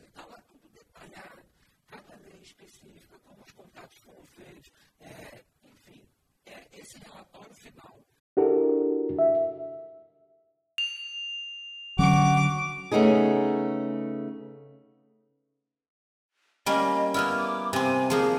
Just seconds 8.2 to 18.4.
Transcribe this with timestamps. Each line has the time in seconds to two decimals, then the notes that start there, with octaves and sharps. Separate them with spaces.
8.37 D4 E4 F#4 G4 A4 A#4
9.19 E5
10.78 F7
11.99 D3 F#3 C#4 F#4 D6
12.92 C#3 A3 B3 D#4 G#4
16.66 G3 A#3 C#4 D#5
17.14 A#3 B3 E4 F6
17.38 D6
17.73 C3 C4 G#5
18.10 F3 A#3 D#4 G#4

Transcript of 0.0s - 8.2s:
Está lá tudo detalhado, cada lei específica, como os contatos foram feitos. É, enfim, é, esse relatório final